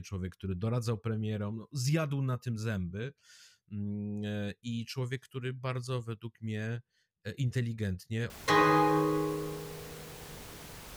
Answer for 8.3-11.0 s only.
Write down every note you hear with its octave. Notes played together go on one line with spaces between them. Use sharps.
D#3 G#4 B4 C#5 D#5 C6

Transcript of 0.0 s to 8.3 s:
człowiek, który doradzał premierom, no, zjadł na tym zęby mm, e, i człowiek, który bardzo według mnie inteligentnie